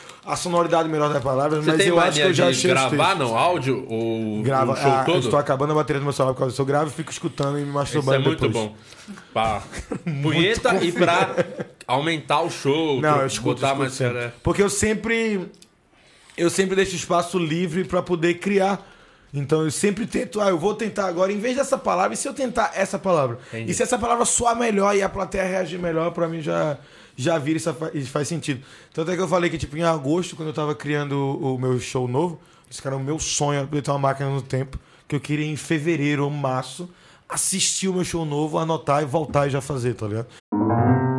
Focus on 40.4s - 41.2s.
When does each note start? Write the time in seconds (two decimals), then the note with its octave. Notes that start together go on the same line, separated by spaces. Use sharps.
40.52 G#2
40.61 A2
40.69 A#2
40.78 B2
40.87 C3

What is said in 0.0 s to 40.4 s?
a sonoridade melhor das palavras, Você mas eu acho que eu já achei gravar no áudio ou Grava, o show ah, eu todo? estou acabando a bateria do meu celular por causa disso. Eu gravo e fico escutando e me Isso masturbando é muito depois. bom. Pra punheta e pra aumentar o show. Não, eu escuto, botar escuto mais sempre. cara. Porque eu sempre. Eu sempre deixo espaço livre pra poder criar. Então eu sempre tento, ah, eu vou tentar agora, em vez dessa palavra, e se eu tentar essa palavra? Entendi. E se essa palavra soar melhor e a plateia reagir melhor, pra mim já, já vira isso faz sentido. Tanto é que eu falei que, tipo, em agosto, quando eu tava criando o, meu show novo, esse cara, o meu sonho era poder ter uma máquina no tempo, que eu queria em fevereiro ou março assistir o meu show novo, anotar e voltar e já fazer, tá ligado?